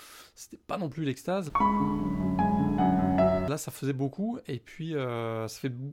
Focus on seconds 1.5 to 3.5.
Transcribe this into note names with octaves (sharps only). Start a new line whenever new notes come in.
C#6
G#3 B5
D3
F#2
F#2
G#3 G#5
D3
F#2 F#5
F#2
F#3 E5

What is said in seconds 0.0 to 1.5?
c'était pas non plus l'extase.